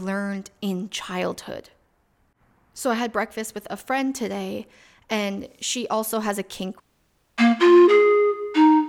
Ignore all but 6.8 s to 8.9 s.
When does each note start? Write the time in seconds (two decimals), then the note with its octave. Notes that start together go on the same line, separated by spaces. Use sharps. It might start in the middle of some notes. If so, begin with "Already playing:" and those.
7.38 A#3
7.60 F4
7.89 G#4
8.55 D#4